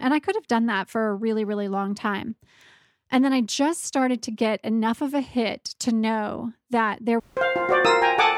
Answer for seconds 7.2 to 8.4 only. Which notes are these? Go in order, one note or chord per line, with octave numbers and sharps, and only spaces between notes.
C5 F5
F4
F#4 C5 D5
F4 A#4 D#6 E6
G5 G#5 A#5
A4 F#5 G#5 A5 D6 D#6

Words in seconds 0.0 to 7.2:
And I could have done that for a really, really long time. And then I just started to get enough of a hit to know that there